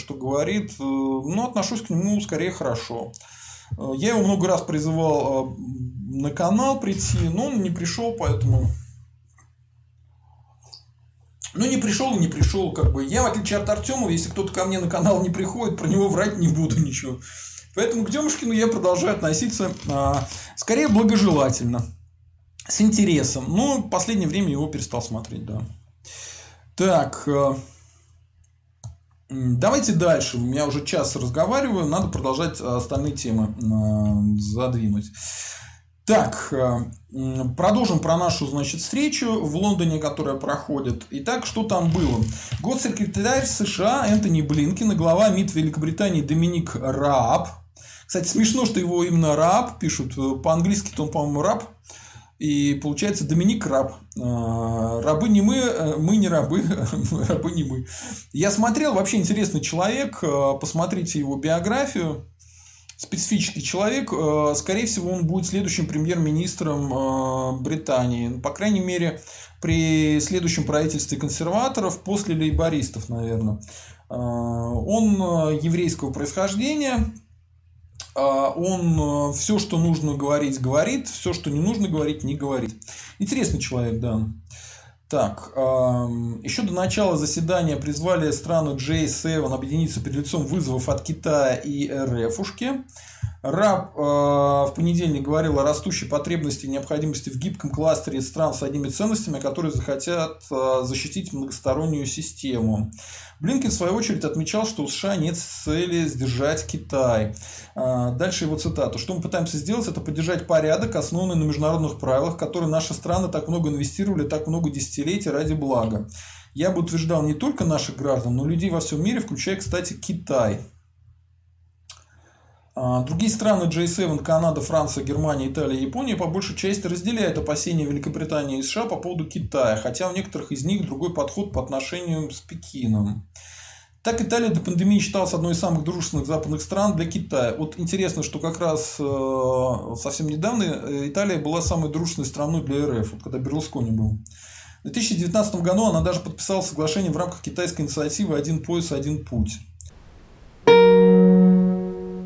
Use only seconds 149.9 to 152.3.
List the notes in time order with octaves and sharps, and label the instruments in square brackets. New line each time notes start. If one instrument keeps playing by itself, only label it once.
[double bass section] F#3 [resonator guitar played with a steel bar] A#4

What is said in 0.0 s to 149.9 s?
что говорит. Но отношусь к нему скорее хорошо. Э, я его много раз призывал э, на канал прийти, но он не пришел, поэтому... Ну, не пришел и не пришел, как бы. Я, в отличие от Артемова, если кто-то ко мне на канал не приходит, про него врать не буду ничего. Поэтому к Демушкину я продолжаю относиться а, скорее благожелательно, с интересом. Но в последнее время его перестал смотреть, да. Так, Давайте дальше. Я уже час разговариваю, надо продолжать остальные темы э, задвинуть. Так, э, продолжим про нашу, значит, встречу в Лондоне, которая проходит. Итак, что там было? Госсекретарь США Энтони Блинкин и глава МИД Великобритании Доминик Раб. Кстати, смешно, что его именно Раб пишут. По-английски-то он, по-моему, Раб. И получается Доминик раб. А, рабы не мы, э, мы не рабы, рабы не мы. Я смотрел, вообще интересный человек, а, посмотрите его биографию. Специфический человек, а, скорее всего, он будет следующим премьер-министром Британии. По крайней мере, при следующем правительстве консерваторов, после лейбористов, наверное. Он еврейского происхождения, он э, все, что нужно говорить, говорит, все, что не нужно говорить, не говорит. Интересный человек, да. Так, еще до начала заседания призвали страну J7 объединиться перед лицом вызовов от Китая и РФушки. Раб э, в понедельник говорил о растущей потребности и необходимости в гибком кластере стран с одними ценностями, которые захотят э, защитить многостороннюю систему. Блинкен, в свою очередь, отмечал, что у США нет цели сдержать Китай. Э, дальше его цитата. Что мы пытаемся сделать, это поддержать порядок, основанный на международных правилах, которые наши страны так много инвестировали, так много десятилетий ради блага. Я бы утверждал не только наших граждан, но людей во всем мире, включая, кстати, Китай. А, другие страны J7, Канада, Франция, Германия, Италия, Япония по большей части разделяют опасения Великобритании и США по поводу Китая, хотя у некоторых из них другой подход по отношению с Пекином. Так Италия до пандемии считалась одной из самых дружественных западных стран для Китая. Вот интересно, что как раз э, совсем недавно э, Италия была самой дружественной страной для РФ, вот когда Берлускони был. В 2019 году она даже подписала соглашение в рамках китайской инициативы «Один пояс, один путь».